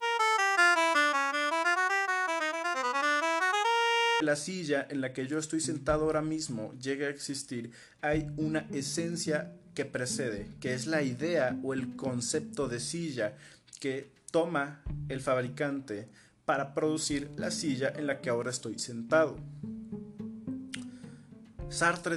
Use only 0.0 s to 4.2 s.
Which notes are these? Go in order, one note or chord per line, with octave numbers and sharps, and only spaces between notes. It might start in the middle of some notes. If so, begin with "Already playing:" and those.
A#4
A4
G4
F4
E4
D4
C#4
D4
E4
F4
F#4
G4
F#4
E4
D#4
E4
F4
C4
B3
C#4
D4
E4
F#4
G#4
A#4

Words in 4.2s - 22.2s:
la silla en la que yo estoy sentado ahora mismo llegue a existir, hay una esencia que precede, que es la idea o el concepto de silla que toma el fabricante para producir la silla en la que ahora estoy sentado. Sartre